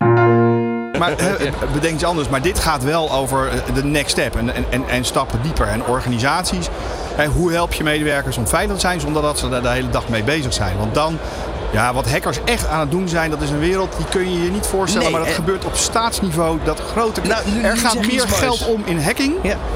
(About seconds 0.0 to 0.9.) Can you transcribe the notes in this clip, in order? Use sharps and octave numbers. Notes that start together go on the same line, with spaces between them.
A#2 F4
F4
A#3